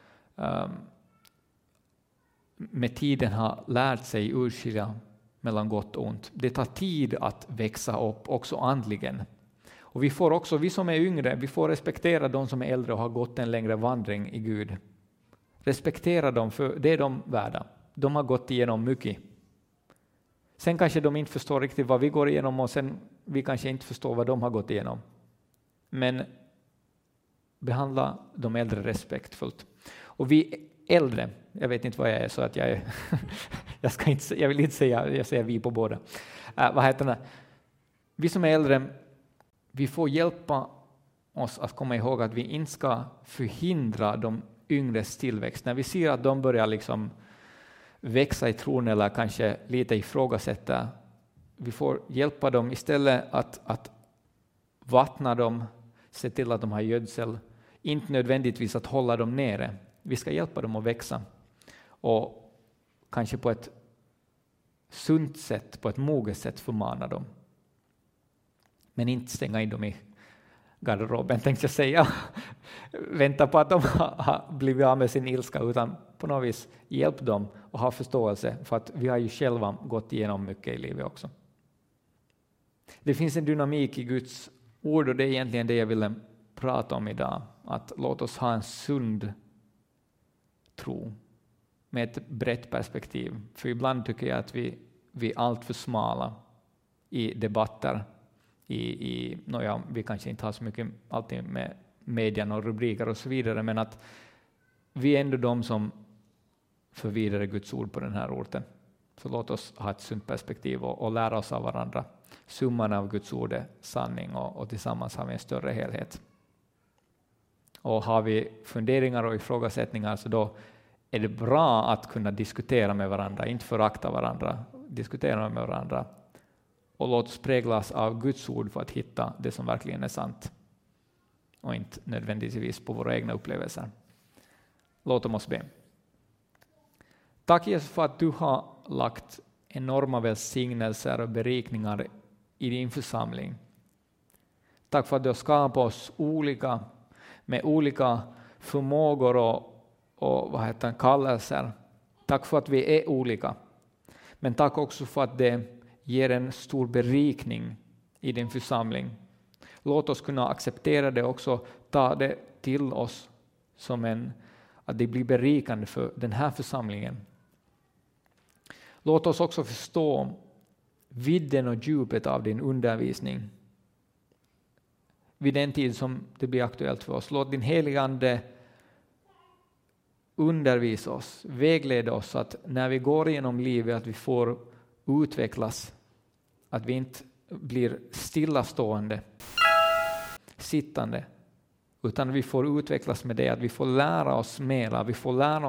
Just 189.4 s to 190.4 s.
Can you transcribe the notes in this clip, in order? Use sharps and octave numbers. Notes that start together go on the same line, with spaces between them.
E5 G#5 F6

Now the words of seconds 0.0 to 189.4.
um, med tiden har lärt sig urskilja mellan gott och ont. Det tar tid att växa upp, också andligen. Och vi får också, vi som är yngre, vi får respektera de som är äldre och har gått en längre vandring i Gud. Respektera dem, för det är de värda. De har gått igenom mycket. Sen kanske de inte förstår riktigt vad vi går igenom och sen vi kanske inte förstår vad de har gått igenom. Men behandla de äldre respektfullt. Och vi äldre, jag vet inte vad jag är så att jag är, jag, ska inte, jag vill inte säga, jag säger vi på båda. Uh, vad heter det? Vi som är äldre, vi får hjälpa oss att komma ihåg att vi inte ska förhindra de yngres tillväxt. När vi ser att de börjar liksom växa i tron eller kanske lite ifrågasätta, vi får hjälpa dem istället att, att vattna dem, se till att de har gödsel, inte nödvändigtvis att hålla dem nere. Vi ska hjälpa dem att växa och kanske på ett sunt sätt, på ett moget sätt förmana dem. Men inte stänga in dem i garderoben tänkte jag säga, vänta på att de har blivit av med sin ilska, utan på något vis hjälp dem och ha förståelse för att vi har ju själva gått igenom mycket i livet också. Det finns en dynamik i Guds ord och det är egentligen det jag ville prata om idag, att låt oss ha en sund tro med ett brett perspektiv. För ibland tycker jag att vi, vi är alltför smala i debatter i, i ja, vi kanske inte har så mycket alltid med medierna och rubriker och så vidare, men att vi är ändå de som för vidare Guds ord på den här orten. Så låt oss ha ett sunt perspektiv och, och lära oss av varandra. Summan av Guds ord är sanning och, och tillsammans har vi en större helhet. Och har vi funderingar och ifrågasättningar så då är det bra att kunna diskutera med varandra, inte förakta varandra, diskutera med varandra och låt oss präglas av Guds ord för att hitta det som verkligen är sant och inte nödvändigtvis på våra egna upplevelser. Låt oss be. Tack Jesus för att du har lagt enorma välsignelser och berikningar i din församling. Tack för att du har skapat oss olika med olika förmågor och, och vad heter kallelser. Tack för att vi är olika. Men tack också för att det ger en stor berikning i din församling. Låt oss kunna acceptera det också, ta det till oss som en, att det blir berikande för den här församlingen. Låt oss också förstå vidden och djupet av din undervisning vid den tid som det blir aktuellt för oss. Låt din helige Ande undervisa oss, vägleda oss, så att när vi går igenom livet att vi får utvecklas, att vi inte blir stillastående,